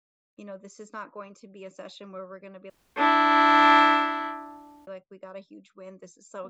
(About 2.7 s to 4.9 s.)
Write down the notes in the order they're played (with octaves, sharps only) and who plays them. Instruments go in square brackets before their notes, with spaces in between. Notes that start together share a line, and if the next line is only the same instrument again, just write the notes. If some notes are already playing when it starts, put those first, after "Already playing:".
[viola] D4 E4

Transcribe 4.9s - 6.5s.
like we got a huge win this is so mm-hmm.